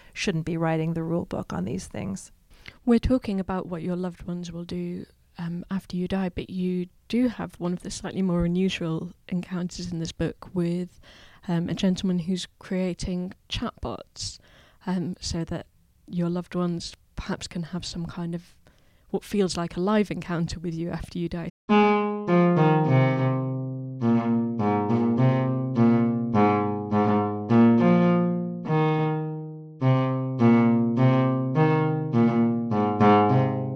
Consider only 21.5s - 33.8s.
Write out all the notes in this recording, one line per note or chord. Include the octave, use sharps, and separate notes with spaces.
G#3
F3
D#3
C3
A#2
G#2
A#2
C3
A#2
G#2
G#2
A#2
F3
D#3
C3
A#2
C3
D#3
A#2
G#2
G#2
C3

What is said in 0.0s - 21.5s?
shouldn't be writing the rule book on these things. We're talking about what your loved ones will do um, after you die, but you do have one of the slightly more unusual encounters in this book with um, a gentleman who's creating chatbots um, so that your loved ones perhaps can have some kind of what feels like a live encounter with you after you die.